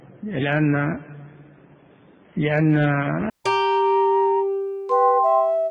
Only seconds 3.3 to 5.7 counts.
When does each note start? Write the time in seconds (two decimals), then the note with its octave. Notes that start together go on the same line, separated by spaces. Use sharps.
3.45 G4 A#5
4.89 B4 G5 C6
5.23 E5